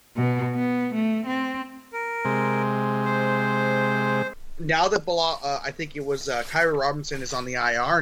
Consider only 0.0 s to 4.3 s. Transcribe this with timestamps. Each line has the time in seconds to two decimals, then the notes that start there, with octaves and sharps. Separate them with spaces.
0.17 B2
0.54 B3
0.94 A3
1.26 C4
1.93 A#4
2.25 C3 G#3
3.05 C5